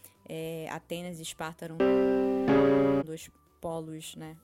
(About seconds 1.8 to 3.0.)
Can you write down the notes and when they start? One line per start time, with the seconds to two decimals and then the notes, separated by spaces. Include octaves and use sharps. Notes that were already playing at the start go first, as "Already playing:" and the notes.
Already playing: G3 C4 G4
2.48 C#3 G3 C#4 G#4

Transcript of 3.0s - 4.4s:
dois polos né,